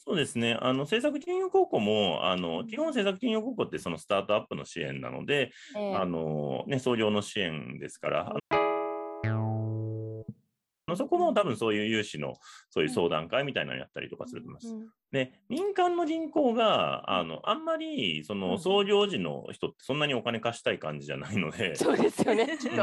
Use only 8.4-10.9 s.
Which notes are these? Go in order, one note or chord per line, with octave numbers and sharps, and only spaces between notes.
E4 G#4 D5
A2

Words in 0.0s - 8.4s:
そうですね。あの、政策金融高校も、あの、基本政策金融高校ってそのスタートアップの支援なので、ええ。あの、ね、創業の支援ですから、あうん。